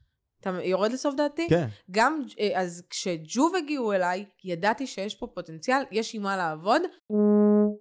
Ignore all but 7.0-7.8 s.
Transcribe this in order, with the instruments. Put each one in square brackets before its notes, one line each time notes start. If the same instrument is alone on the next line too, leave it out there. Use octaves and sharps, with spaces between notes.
[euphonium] G#3